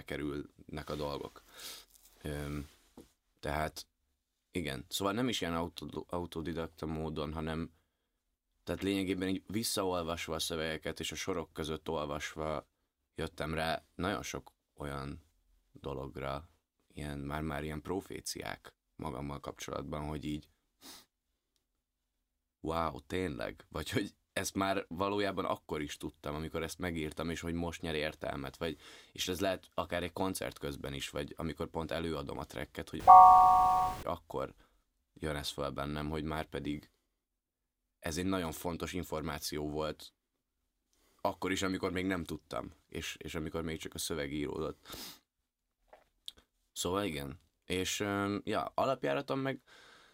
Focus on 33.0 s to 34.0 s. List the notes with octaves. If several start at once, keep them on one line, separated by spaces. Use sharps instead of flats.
C#5 F#5 G5 A#5 C#6 D6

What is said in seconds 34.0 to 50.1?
akkor jön ez fel bennem, hogy már pedig ez egy nagyon fontos információ volt akkor is, amikor még nem tudtam, és, és amikor még csak a szöveg íródott. Szóval igen. És ja, alapjáraton meg